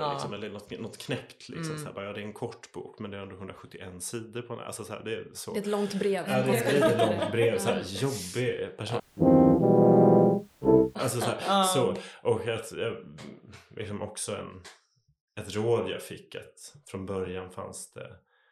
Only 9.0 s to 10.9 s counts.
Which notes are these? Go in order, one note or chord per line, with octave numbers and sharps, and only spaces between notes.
E2 G2 D#3 F3 C4
B2 E3 F3 G3 G#3
C2 C#3 E4 A4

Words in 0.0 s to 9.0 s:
Ja. Liksom, eller något, något knäppt. Liksom, Mm. så här, bara, ja, det är en kort bok men det är ändå 171 sidor på den. Alltså, så här, det är så. Det är ett långt brev. Ja, det är ett långt brev, så här, jobbig person.